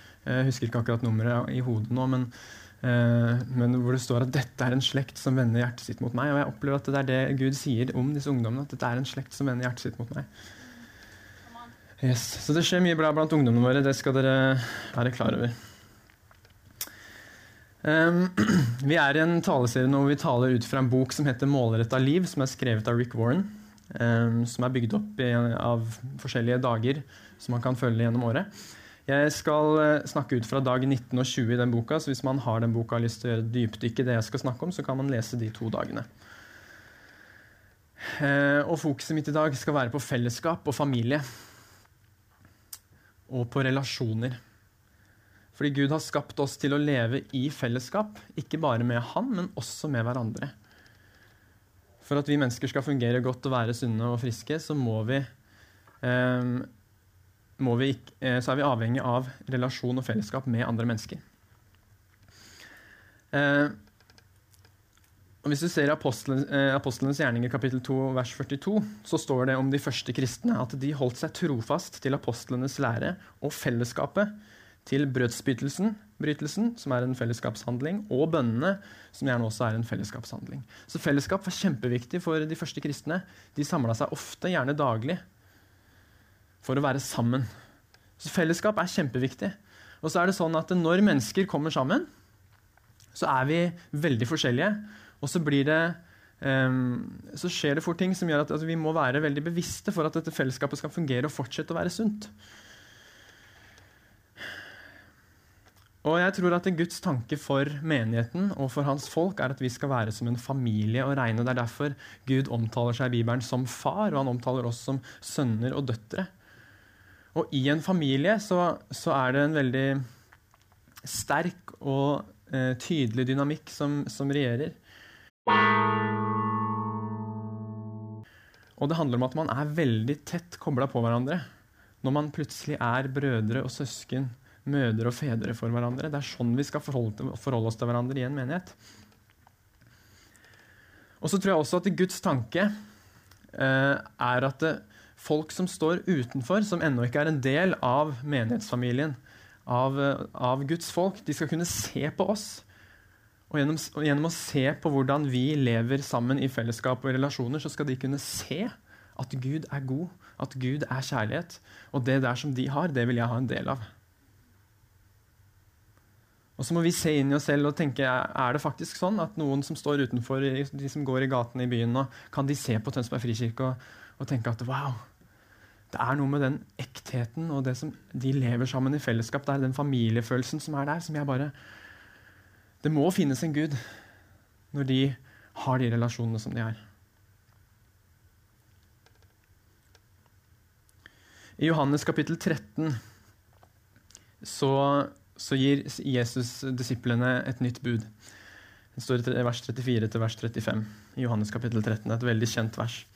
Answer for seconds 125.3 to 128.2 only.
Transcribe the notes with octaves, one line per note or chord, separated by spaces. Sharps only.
A2 G#3 A3 A#4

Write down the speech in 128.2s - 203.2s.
Og det handler om at man er veldig tett kobla på hverandre. Når man plutselig er brødre og søsken, mødre og fedre for hverandre. Det er sånn vi skal forholde, forholde oss til hverandre i en menighet. Og så tror jeg også at Guds tanke eh, er at det, folk som står utenfor, som ennå ikke er en del av menighetsfamilien, av, av, Guds folk. De skal kunne se på oss. Og gjennom, og gjennom, å se på hvordan vi lever sammen i fellesskap og relasjoner, så skal de kunne se At Gud er god, at Gud er kjærlighet. Og det der som de har, det vil jeg ha en del av. Og så må vi se inn i oss selv og tenke er det faktisk sånn at noen som står utenfor, de som går i gatene i byen nå, kan de se på Tønsberg frikirke og, og, tenke at wow, det er noe med den ektheten og det som de lever sammen i fellesskap der, den familiefølelsen som er der, som jeg bare Det må finnes en Gud når de har de relasjonene som de er. I Johannes kapittel 13 så så gir Jesus disiplene et nytt bud. Det står i vers 34 til vers 35 i Johannes kapittel 13. Et veldig kjent vers.